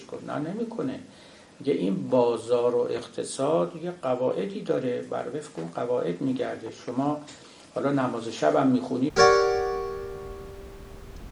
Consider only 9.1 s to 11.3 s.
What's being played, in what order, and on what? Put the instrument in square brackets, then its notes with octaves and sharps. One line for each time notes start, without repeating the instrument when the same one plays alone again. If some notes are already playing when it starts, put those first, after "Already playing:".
[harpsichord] G4 A#4 C#5 D5 F#5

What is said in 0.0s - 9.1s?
کن. نه نمی‌کنه. میگه این بازار و اقتصاد یه قواعدی داره. بر وفق اون قواعد میگرده. شما حالا نماز شب هم می‌خونی